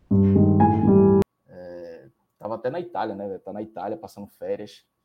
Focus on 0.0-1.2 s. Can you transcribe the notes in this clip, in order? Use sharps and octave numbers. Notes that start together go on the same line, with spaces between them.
G2
D#3 G#3
A2 G#5
E3 G3